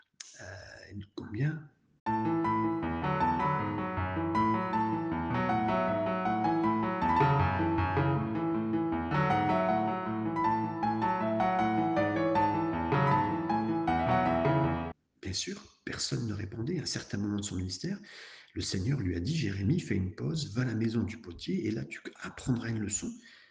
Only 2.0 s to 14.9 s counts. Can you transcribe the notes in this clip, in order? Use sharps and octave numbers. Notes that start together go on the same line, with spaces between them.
A2 A5
E3
A2 B5
E3
E2
D3 F#3
E2 A5
D3 F#3 B5
G#2
F#3
F#2
E3
A2 B5
F#3
A2 A5
E3
E2
B2 F#3
A2 F#5
F#3 E5
G#2 E5
F#3
A2 F#5
E3 G#5
A2 B5
F#3
E2 A5
B5
C#3 F#3 A5
F#2
E3
F#2
C#3 E3
A2
E3
A2
E3
E2
D3 F#3
G#2 F#5
F#3 E5
A2 F#5
F#3
A2
E3
B5
A2 A5
E3
A2 G#5
F#3 A5
A2 E5
F#3 F#5
A2 F#5
E3
G#2 D5
E3 C#5
G#2 A5
E3
E2
C#3 F#3
B5
G#2 A5
E3
A2 G#5
E3
E2 F#5
E5
B2 F#3 F#5
E2 E5
C#3 E3
E2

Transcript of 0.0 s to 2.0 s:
euh, combien,